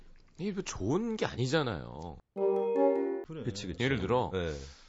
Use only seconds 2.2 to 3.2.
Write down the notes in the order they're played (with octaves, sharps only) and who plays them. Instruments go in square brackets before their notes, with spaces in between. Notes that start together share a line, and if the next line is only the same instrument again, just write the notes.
[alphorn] G3 [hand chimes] A#4
[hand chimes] A#4
[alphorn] C#4 [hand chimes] G4
[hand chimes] F4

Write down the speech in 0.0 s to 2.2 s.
이게 뭐 좋은 게 아니잖아요.